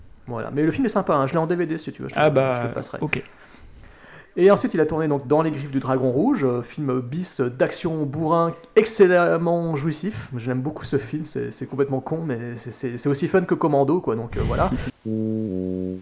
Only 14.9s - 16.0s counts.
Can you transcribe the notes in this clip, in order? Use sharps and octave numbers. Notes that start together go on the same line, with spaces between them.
A2
F#2